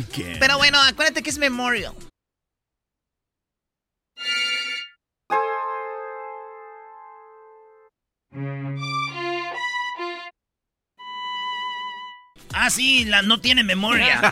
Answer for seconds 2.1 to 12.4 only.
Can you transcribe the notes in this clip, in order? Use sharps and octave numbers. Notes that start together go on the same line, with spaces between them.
F6 A6 B6 C#7 D7
A4 C5 G#5 D#6
C#3
D6
F4
B5
F4
B5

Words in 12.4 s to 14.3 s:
Ah, sí, la, no tiene memoria.